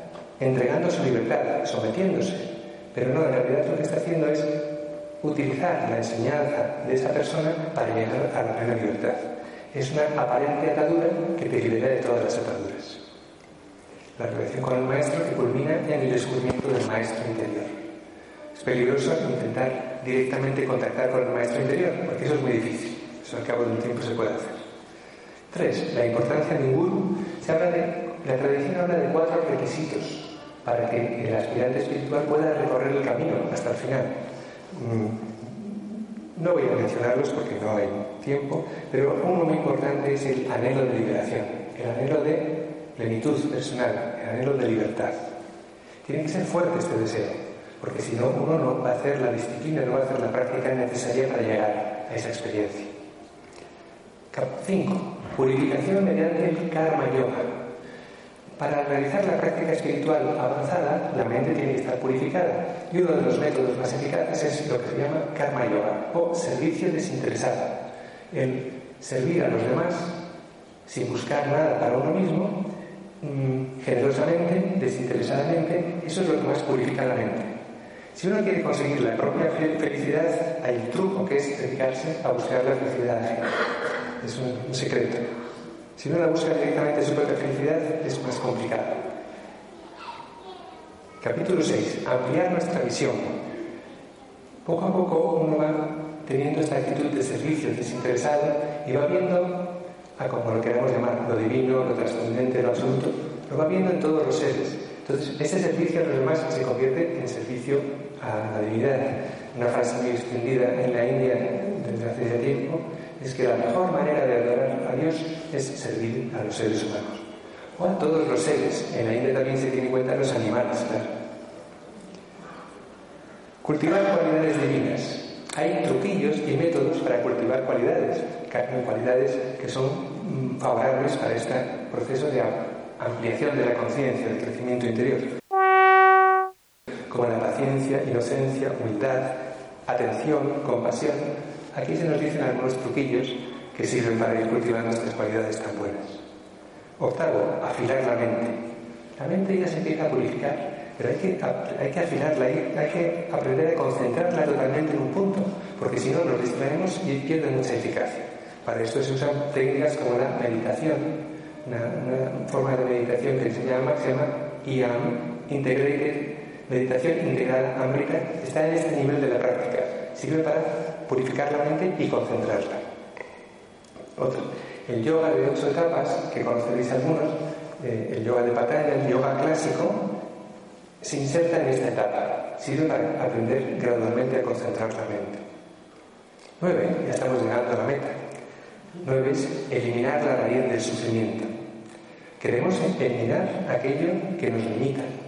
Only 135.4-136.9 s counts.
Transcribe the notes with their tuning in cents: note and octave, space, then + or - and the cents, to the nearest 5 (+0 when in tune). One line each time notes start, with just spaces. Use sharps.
F#4 +45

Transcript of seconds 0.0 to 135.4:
entregando su libertad, sometiéndose. Pero no, en realidad lo que está haciendo es utilizar la enseñanza de esa persona para llegar a la plena libertad. Es una aparente atadura que te libera de todas las ataduras. La relación con el maestro que culmina en el descubrimiento del maestro interior. peligroso intentar directamente contactar con el maestro interior, porque eso es muy difícil. Eso al cabo de un tiempo se puede hacer. Tres, la importancia de un guru. Se habla de, la tradición habla de cuatro requisitos para que el aspirante espiritual pueda recorrer el camino hasta el final. Mm, no voy a mencionarlos porque no hay tiempo, pero uno muy importante es el anhelo de liberación, el anhelo de plenitud personal, el anhelo de libertad. Tiene que ser fuerte este deseo, porque si no, uno no va a hacer la disciplina, no va a hacer la práctica necesaria para llegar a esa experiencia. 5. Purificación mediante el karma yoga. Para realizar la práctica espiritual avanzada, la mente tiene que estar purificada. Y uno de los métodos más eficaces es lo que se llama karma yoga o servicio desinteresado. El servir a los demás sin buscar nada para uno mismo Mm, generosamente, desinteresadamente, eso es lo que más purifica la mente. Si uno quiere conseguir la propia felicidad, hay un truco que es dedicarse a buscar la felicidad. Es un, secreto. Si uno la busca directamente su propia felicidad, es más complicado. Capítulo 6. Ampliar nuestra visión. Poco a poco uno va teniendo esta actitud de servicio desinteresado y va viendo a como lo queramos llamar, lo divino, lo trascendente, lo absoluto, lo va viendo en todos los seres. Entonces, ese servicio a los demás se convierte en servicio a la divinidad. Una frase muy extendida en la India desde hace tiempo es que la mejor manera de adorar a Dios es servir a los seres humanos. O a todos los seres. En la India también se tiene en cuenta los animales. Cultivar cualidades divinas. Hay truquillos y métodos para cultivar cualidades, cualidades que son mm, favorables para este proceso de ampliación de la conciencia, del crecimiento interior,